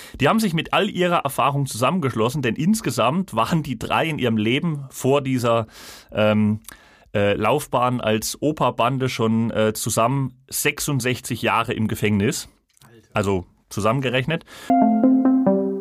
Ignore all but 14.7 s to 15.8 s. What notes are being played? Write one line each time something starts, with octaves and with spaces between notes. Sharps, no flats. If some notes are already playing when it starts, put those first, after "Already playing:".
Already playing: C4 F5
A3
C4
C4
G3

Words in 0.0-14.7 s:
Die haben sich mit all ihrer Erfahrung zusammengeschlossen, denn insgesamt waren die drei in ihrem Leben vor dieser ähm, äh, Laufbahn als Operbande schon äh, zusammen 66 Jahre im Gefängnis. Also zusammengerechnet.